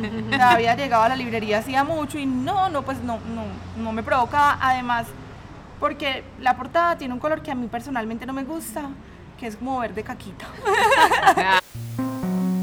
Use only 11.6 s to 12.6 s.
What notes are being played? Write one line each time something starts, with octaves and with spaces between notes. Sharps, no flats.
A#2
C4
F#3